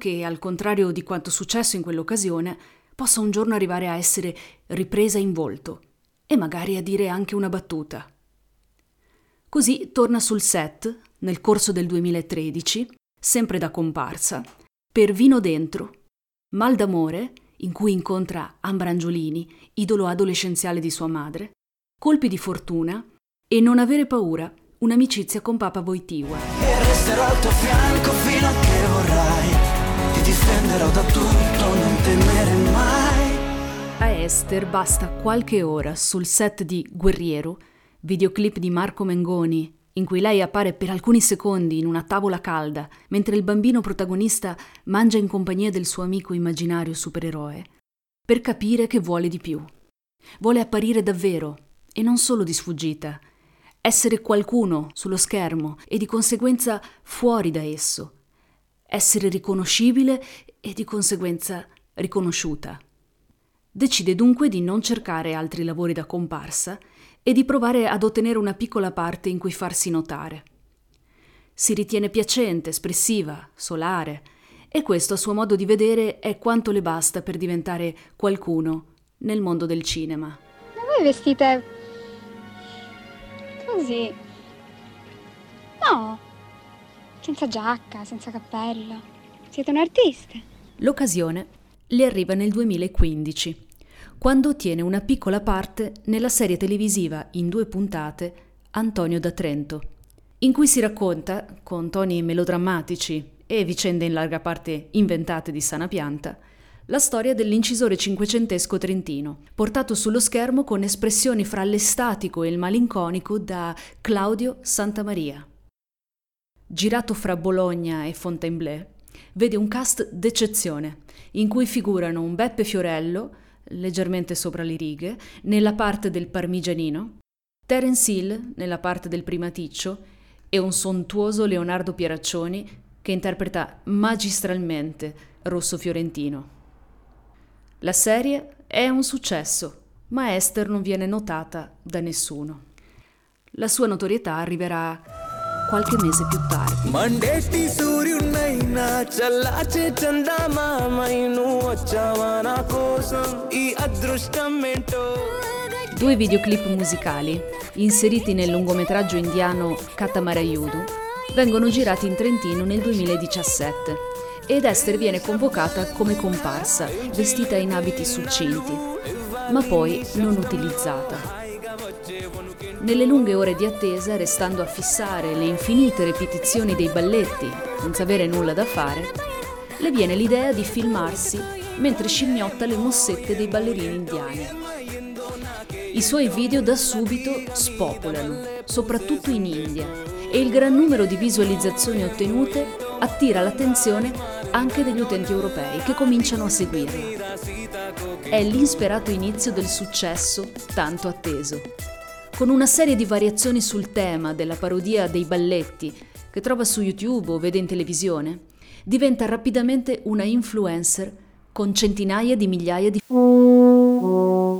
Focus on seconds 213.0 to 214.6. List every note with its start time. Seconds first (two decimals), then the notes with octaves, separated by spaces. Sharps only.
213.11 B3
214.01 F#3